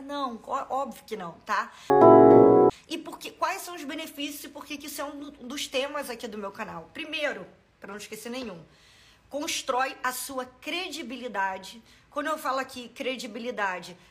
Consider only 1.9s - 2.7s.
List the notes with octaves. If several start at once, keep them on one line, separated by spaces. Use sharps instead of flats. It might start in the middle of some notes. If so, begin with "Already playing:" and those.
Already playing: C#3 F#4 G#4
A#2 F#3 E4
B2 F#3